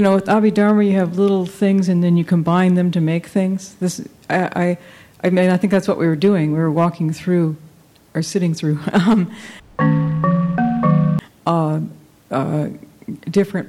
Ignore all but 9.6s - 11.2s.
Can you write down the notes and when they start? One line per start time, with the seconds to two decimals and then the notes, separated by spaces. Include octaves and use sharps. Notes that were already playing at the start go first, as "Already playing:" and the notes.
9.79 D#3 A3 C#4
10.24 F3
10.58 A#3
10.83 D#3 F#3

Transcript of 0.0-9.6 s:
know, with Abhidharma, you have little things and then you combine them to make things. This, I, I, I mean, I think that's what we were doing. We were walking through, or sitting through, um,